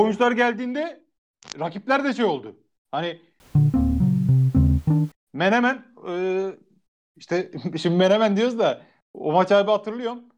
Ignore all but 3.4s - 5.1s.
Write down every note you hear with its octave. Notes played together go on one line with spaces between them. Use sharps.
A#2 D3
D1 A#3 C4
A#2 C#3 F#3
C3
D#2 C#3 G#3 C4
D#3 D4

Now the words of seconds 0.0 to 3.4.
oyuncular geldiğinde rakipler de şey oldu. Hani